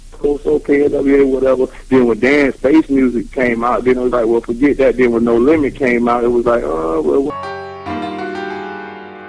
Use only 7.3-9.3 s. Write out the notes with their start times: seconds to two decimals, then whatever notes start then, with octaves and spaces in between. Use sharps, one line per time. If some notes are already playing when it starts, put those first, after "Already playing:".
Already playing: F#2 C#3 C#5
7.43 G4
7.86 G2 D#3 G3 A#3 F4
8.02 F4
8.19 F#4
8.35 G4
8.50 G#4